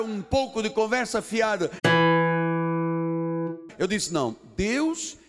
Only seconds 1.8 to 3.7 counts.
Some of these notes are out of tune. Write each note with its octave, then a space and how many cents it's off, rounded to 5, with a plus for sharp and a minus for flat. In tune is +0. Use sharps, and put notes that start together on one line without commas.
E3 +10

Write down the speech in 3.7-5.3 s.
Eu disse: não, Deus